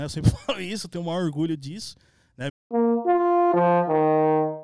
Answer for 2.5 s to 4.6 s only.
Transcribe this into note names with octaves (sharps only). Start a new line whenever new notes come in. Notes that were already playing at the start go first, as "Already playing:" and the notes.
A#3
F4
F3
D#3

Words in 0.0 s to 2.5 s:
Eu sempre falo isso, tenho o maior orgulho disso. Né?